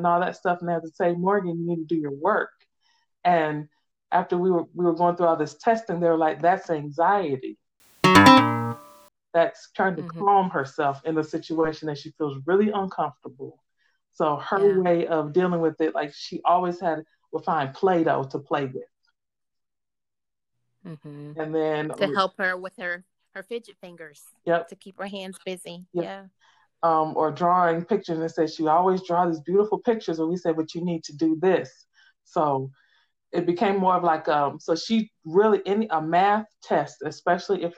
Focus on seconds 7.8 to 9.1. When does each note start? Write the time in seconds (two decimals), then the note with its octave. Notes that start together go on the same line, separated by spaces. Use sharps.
8.04 F#3
8.15 G2
8.26 C4
8.37 A#2